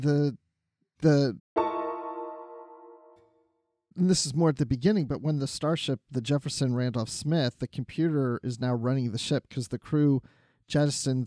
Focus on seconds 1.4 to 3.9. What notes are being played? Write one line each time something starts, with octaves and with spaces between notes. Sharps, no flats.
E4 F4 A#4 D#5 A5 C#6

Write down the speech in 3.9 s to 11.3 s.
and this is more at the beginning but when the starship the jefferson randolph smith the computer is now running the ship because the crew jettisoned